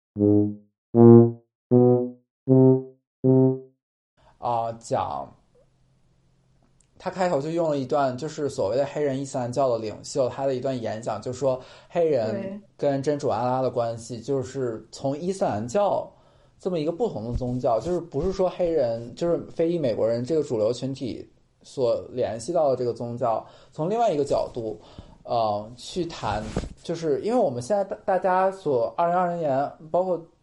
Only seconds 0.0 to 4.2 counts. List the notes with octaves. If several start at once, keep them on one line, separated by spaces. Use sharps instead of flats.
G#2
A#2
B2
C3
C3